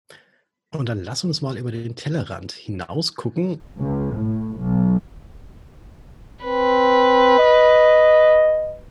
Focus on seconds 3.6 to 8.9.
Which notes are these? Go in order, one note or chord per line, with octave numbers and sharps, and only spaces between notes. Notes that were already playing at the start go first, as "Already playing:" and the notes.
C#2
A2
B1
C4 B4
D#5